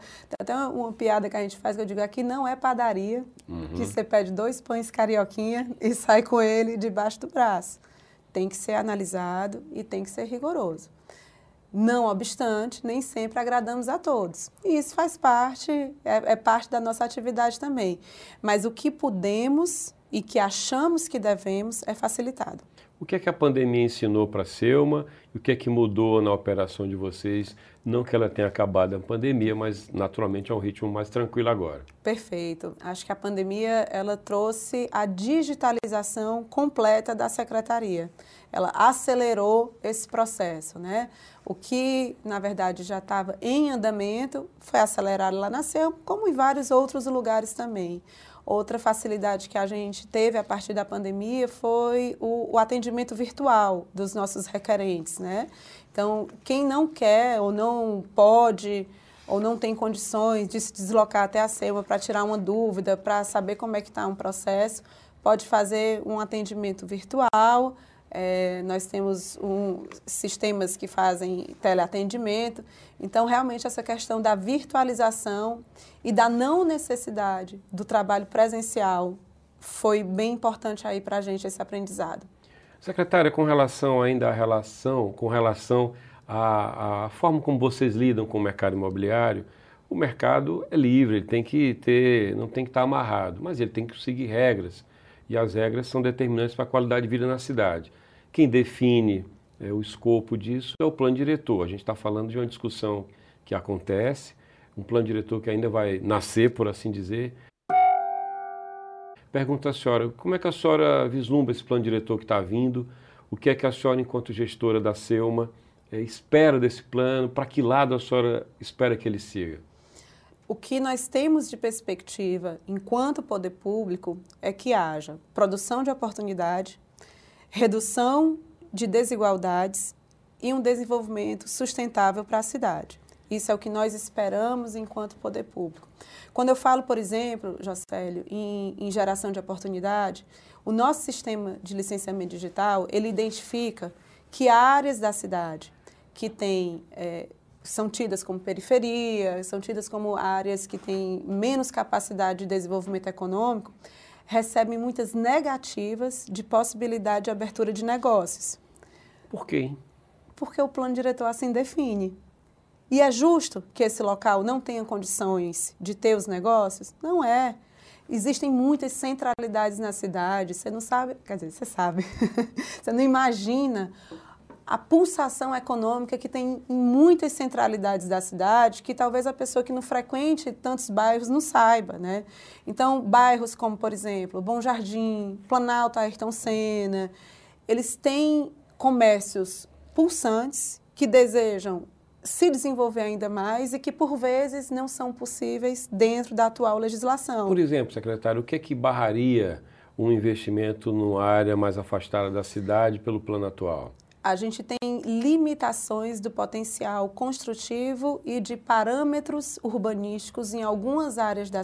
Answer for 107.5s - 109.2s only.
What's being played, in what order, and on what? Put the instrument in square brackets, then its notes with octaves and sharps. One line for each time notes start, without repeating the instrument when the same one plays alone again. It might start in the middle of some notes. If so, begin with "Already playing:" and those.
[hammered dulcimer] G4 F5 F#5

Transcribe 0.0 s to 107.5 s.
Tem até uma, uma, piada que a gente faz que eu digo, aqui não é padaria, uhum. que você pede dois pães carioquinha e sai com ele debaixo do braço. Tem que ser analisado e tem que ser rigoroso. Não obstante, nem sempre agradamos a todos. E isso faz parte, é, é parte da nossa atividade também. Mas o que podemos e que achamos que devemos é facilitado. O que é que a pandemia ensinou para a Selma o que é que mudou na operação de vocês? Não que ela tenha acabado a pandemia, mas naturalmente é um ritmo mais tranquilo agora. Perfeito. Acho que a pandemia ela trouxe a digitalização completa da secretaria. Ela acelerou esse processo, né? O que, na verdade, já estava em andamento foi acelerado lá na Selma, como em vários outros lugares também. Outra facilidade que a gente teve a partir da pandemia foi o, o, atendimento virtual dos nossos requerentes, né? Então, quem não quer ou não pode ou não tem condições de se deslocar até a SEMA para tirar uma dúvida, para saber como é que está um processo, pode fazer um atendimento virtual, é, nós temos um, sistemas que fazem teleatendimento. Então, realmente, essa questão da virtualização e da não necessidade do trabalho presencial foi bem importante aí para a gente esse aprendizado. Secretária, com relação ainda à relação, com relação à, à forma como vocês lidam com o mercado imobiliário, o mercado é livre, ele tem que ter, não tem que estar amarrado, mas ele tem que seguir regras. E as regras são determinantes para a qualidade de vida na cidade. Quem define é, o escopo disso é o plano diretor. A gente está falando de uma discussão que acontece, um plano diretor que ainda vai nascer, por assim dizer.